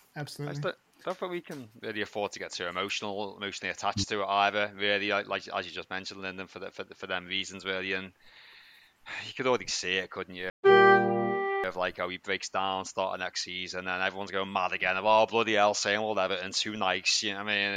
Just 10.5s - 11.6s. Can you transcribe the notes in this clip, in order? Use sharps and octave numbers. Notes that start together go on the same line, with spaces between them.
A#2 G3 A#3 G4
G4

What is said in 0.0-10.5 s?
absolutely. I don't think we can really afford to get too emotional, emotionally attached to it either. Really, like, like as you just mentioned, Lyndon, for the, for the, for them reasons, really, and you could already see it, couldn't you?